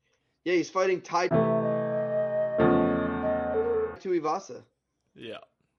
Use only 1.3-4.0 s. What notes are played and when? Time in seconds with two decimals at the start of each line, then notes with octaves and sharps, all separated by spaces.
1.31 C3 E3 A3 E5
1.62 D#5
2.58 E2 C#3 F3 A3
3.22 D#5
3.54 A4
3.63 A#4
3.74 A4